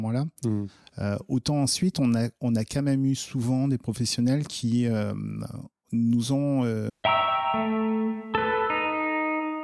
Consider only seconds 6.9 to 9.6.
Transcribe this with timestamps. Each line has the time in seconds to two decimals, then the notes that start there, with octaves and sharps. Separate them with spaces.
7.05 E5 G5 A#5 C#6 E6
7.54 A3
8.35 A4 B4
8.70 D#4